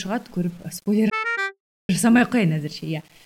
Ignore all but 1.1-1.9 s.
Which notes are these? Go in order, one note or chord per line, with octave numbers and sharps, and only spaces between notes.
A4
A#4
G4